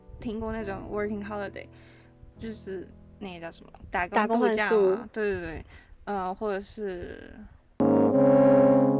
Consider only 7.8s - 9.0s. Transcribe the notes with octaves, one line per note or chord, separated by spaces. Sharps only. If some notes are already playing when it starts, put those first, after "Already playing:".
Already playing: G#2 D#3 A#3 C#4
C#3 G#3 C4 C#5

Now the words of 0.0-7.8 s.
听过那种 working holiday，就是那个叫什么打工度假嘛？对对对，呃，或者是